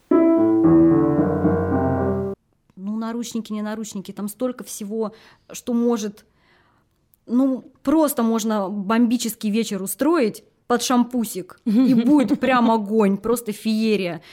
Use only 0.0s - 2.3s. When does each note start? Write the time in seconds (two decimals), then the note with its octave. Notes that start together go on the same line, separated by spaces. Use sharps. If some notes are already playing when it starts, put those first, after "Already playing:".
0.11 E4
0.37 A2
0.64 E2
0.91 D3
1.18 F#1
1.44 F#1
1.71 C3
1.98 G3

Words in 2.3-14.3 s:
ну, наручники, не наручники, там столько всего, что может, ну, просто можно бомбический вечер устроить, под шампусик, и будет прям огонь, просто феерия.